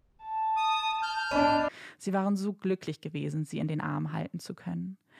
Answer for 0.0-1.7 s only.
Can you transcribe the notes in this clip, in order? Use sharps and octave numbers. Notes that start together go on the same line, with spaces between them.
A5
D#6
F6 G6
B3 D4 D#5 B5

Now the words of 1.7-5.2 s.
Sie waren so glücklich gewesen, sie in den Arm halten zu können,